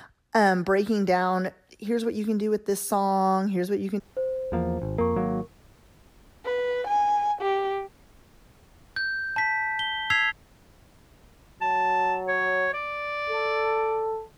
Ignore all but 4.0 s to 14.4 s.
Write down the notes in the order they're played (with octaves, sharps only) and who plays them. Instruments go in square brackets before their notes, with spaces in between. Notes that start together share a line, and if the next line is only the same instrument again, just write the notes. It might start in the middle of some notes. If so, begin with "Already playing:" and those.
[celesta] C5
[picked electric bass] E2 F3 A#3
G#1
[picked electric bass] F2 A#3 [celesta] A#4 C#6
[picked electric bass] G#1 F#3 A#3
[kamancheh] B4
G#5
G4
[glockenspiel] G6
A5 B6
G7
E6 G#6 B6 C7 F7
[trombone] F#3 [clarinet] A5
[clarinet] C#5
D5
[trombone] A4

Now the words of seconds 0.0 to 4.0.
um, breaking down here's what you can do with this song, here's what you can